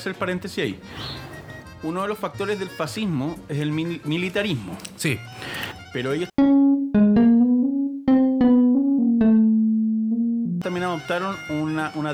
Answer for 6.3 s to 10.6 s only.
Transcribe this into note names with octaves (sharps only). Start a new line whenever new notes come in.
C#4
G#3
A#3
B3
C#4
C4
B3
C#4
A#3
A3
A#3
F3